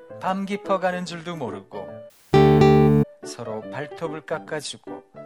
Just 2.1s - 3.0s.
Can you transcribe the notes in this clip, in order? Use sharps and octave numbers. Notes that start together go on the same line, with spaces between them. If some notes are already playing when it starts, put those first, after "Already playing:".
D2 D3 A3 G4
G4